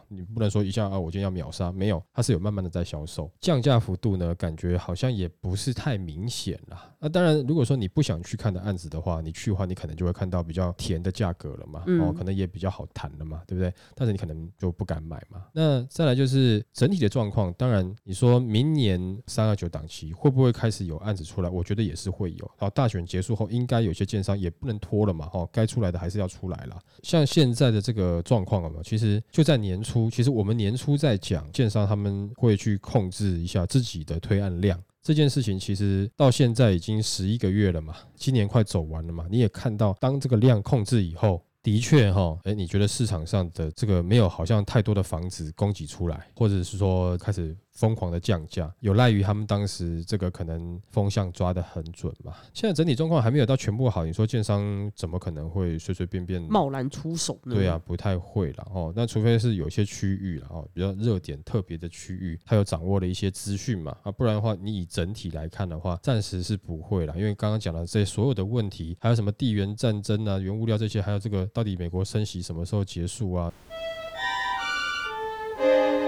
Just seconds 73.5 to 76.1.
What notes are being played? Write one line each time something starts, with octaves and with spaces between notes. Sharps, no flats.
E5
G5 A#5 B5 A6 A#6
D6 F6 F#6
A4
D4 G#4 C5 D#5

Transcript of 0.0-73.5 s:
你不能说一下啊，我今天要秒杀，没有，它是有慢慢的在销售，降价幅度呢，感觉好像也不是太明显了。那当然，如果说你不想去看的案子的话，你去的话，你可能就会看到比较甜的价格了嘛，哦，可能也比较好谈了嘛，对不对？但是你可能就不敢买嘛。那再来就是整体的状况，当然你说明年三二九档期会不会开始有案子出来？我觉得也是会有，然后大选结束后，应该有些建商也不能拖了嘛，哈，该出来的还是要出来了。像现在的这个状况了嘛，其实就在年初，其实我们年初在讲建商他们会去控制一下自己的推案量这件事情，其实到现在已经十一个月了嘛，今年快走完了嘛，你也看到，当这个量控制以后，的确哈，哎，你觉得市场上的这个没有好像太多的房子供给出来，或者是说开始。疯狂的降价，有赖于他们当时这个可能风向抓得很准嘛。现在整体状况还没有到全部好，你说建商怎么可能会随随便便贸然出手呢？对啊，不太会了哦。那除非是有些区域了哦，比较热点特别的区域，他有掌握了一些资讯嘛啊，不然的话，你以整体来看的话，暂时是不会了。因为刚刚讲了这些所有的问题，还有什么地缘战争啊、原物料这些，还有这个到底美国升息什么时候结束啊？